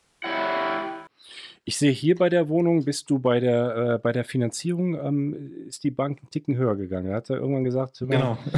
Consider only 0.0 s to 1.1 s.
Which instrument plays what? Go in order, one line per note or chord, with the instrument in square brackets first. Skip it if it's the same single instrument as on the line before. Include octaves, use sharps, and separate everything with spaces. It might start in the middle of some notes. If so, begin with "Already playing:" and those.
[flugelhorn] E4 [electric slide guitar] G4 C#5 F#5